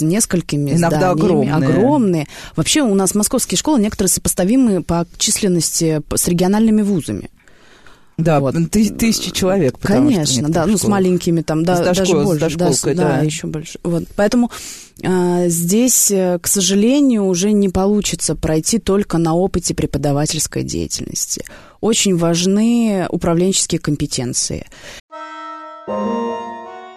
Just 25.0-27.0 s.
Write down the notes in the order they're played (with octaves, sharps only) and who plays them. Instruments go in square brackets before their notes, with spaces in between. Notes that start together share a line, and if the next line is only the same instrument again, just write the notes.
[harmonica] D#4 E5
[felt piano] G#3 C5 D#5 [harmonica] F4 A#5
[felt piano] A#3
E5
[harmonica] F#4